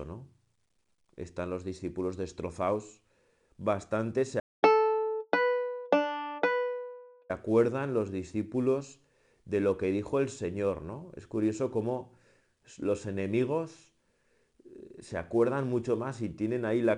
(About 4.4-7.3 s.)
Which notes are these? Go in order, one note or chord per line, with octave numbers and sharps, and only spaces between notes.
A4
B4
D4
B4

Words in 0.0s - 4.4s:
¿no? Están los discípulos destrozados bastante se